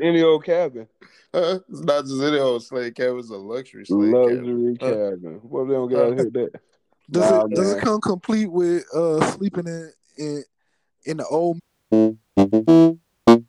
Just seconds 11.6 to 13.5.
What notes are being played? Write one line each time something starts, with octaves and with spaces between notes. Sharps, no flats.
A2
G2
A2
E3
A#2